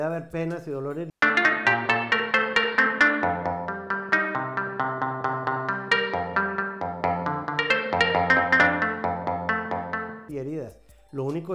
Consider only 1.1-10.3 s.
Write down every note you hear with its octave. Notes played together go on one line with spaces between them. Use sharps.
A3 D4
F4
A3 D#4
A#2 G4
A#2 A4
A3 A#4
A3 C5
A3 A#4
A3 C4
A3 D4
F2
F2
G3
G3
G3 D#4
C3
G3
C3
C3
C3
C3
G3
G3 A#4
F2
G3
G3
F2
F2
D3
D3
A#4
A3 C5
F2
A#4
F2
C4
F2
C4
F2 D4
A3
F2
F2
A3
F2
A3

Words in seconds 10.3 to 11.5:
y heridas. Lo único